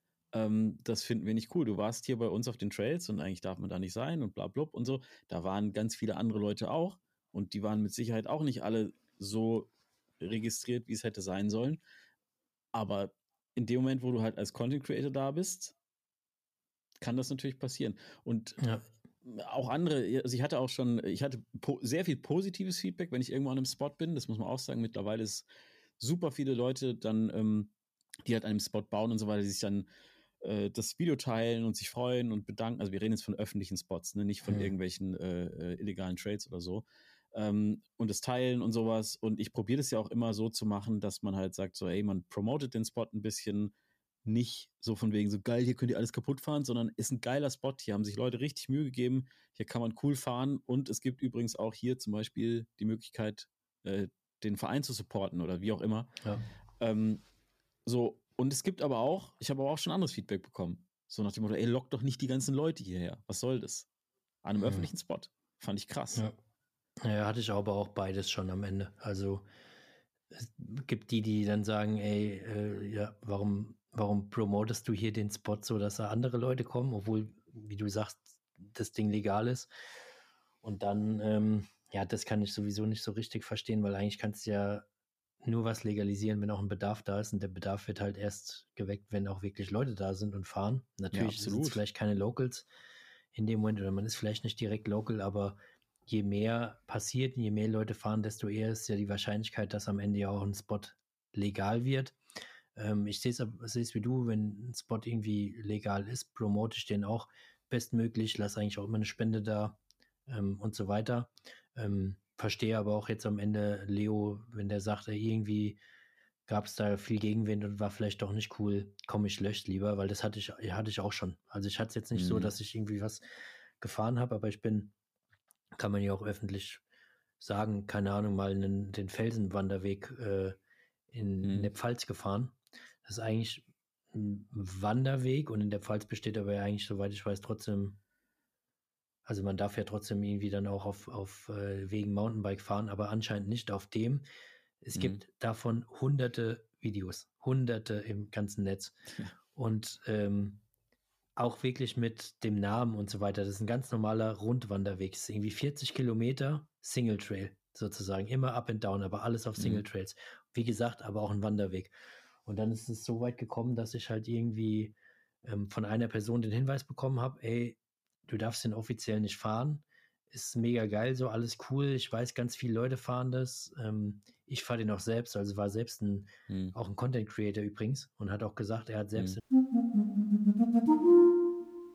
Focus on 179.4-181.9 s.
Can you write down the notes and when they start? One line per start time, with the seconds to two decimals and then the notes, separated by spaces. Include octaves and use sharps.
179.51 C4
179.72 A#3
179.94 G#3
180.15 G#3
180.31 G#3
180.45 G#3
180.58 A#3
180.73 A#3
180.87 D#4
181.03 F4